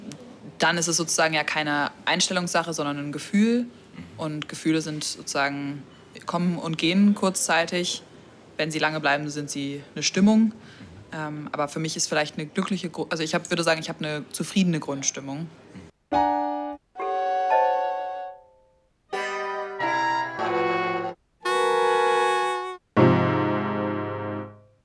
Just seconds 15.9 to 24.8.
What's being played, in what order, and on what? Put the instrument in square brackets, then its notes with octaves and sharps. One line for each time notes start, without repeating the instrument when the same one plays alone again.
[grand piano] D4 F#5 G#5 A#5
[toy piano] G4 A4 [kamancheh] C#5 F#5
[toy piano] C5 D#5 A5
[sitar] G3 B3 G4 [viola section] D#5
[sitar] B2 E4 [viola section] F5 [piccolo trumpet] A#5
[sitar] G#2 [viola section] F3 B4 [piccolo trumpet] F#4
[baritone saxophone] F#4 [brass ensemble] A#4 [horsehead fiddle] B4 A5 [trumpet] G#5
[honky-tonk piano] G#2 C3 F3